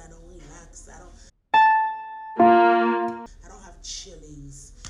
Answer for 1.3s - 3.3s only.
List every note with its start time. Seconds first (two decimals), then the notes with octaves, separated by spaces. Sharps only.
1.54 A5
2.40 A#3 F4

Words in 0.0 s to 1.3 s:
I don't relax. I don't.